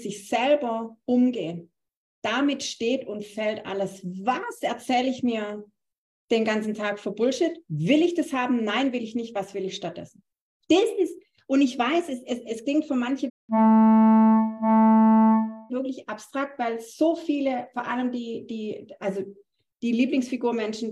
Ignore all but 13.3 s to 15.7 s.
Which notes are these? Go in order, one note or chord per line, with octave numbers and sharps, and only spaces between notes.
A3
A3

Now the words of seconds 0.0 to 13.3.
sich selber umgehen. Damit steht und fällt alles. Was erzähle ich mir den ganzen Tag für Bullshit? Will ich das haben? Nein, will ich nicht. Was will ich stattdessen? Das ist, und ich weiß, es, es, es klingt für manche